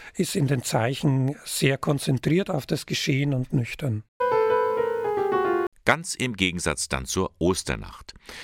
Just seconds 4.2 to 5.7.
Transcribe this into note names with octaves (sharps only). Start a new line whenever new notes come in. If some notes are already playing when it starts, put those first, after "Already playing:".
Already playing: B4 C5
A4
B4
A#4
G#4
G4
F#4
F4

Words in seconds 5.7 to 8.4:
Ganz im Gegensatz dann zur Osternacht.